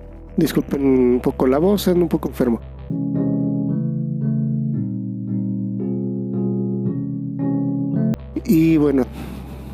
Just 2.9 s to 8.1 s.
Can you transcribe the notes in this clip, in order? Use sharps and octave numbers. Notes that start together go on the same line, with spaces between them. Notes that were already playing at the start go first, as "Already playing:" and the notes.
Already playing: C3 E3 G#3 C#4
C3 E3 G#3 C#4
C#3 E3 A3
C#3 E3 A3
A#2 G3 C4 D#4
A#2 G3 C4 D#4
B2 G3 C4 F4 G#4
B2 G3 C4 F4 G#4
C3 E3 G#3 C#4
C3 E3 G#3 C#4
C#3 F3 A3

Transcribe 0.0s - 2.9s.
Disculpen un poco la voz, ando un poco enfermo.